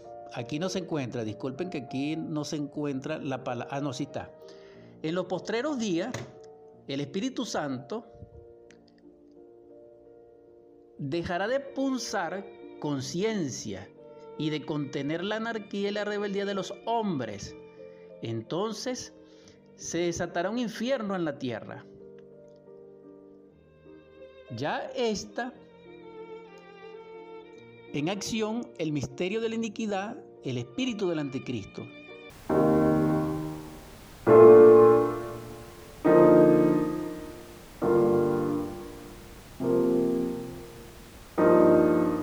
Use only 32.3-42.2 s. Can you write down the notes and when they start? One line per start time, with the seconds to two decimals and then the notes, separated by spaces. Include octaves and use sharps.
32.49 F1 D#2 D#3
34.27 A#2 A3 D4 F4 A4
36.05 D3 F3 A#3 D#4
37.82 G2 D3 G3 A#3 F4
39.60 C3 F3 A#3
41.37 G2 F3 A#3 D#4